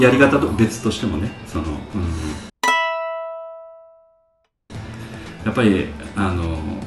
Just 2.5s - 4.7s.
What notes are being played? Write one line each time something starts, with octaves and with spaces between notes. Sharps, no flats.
E5 B5